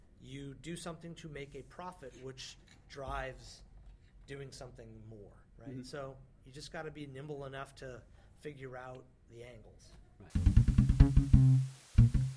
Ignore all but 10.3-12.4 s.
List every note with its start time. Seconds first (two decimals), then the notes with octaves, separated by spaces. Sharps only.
10.35 F2
10.46 G2
10.57 A#2
10.68 C3
10.78 C3
10.89 C3
11.00 C#3
11.17 C#3
11.33 C3
11.98 A#2
12.14 C3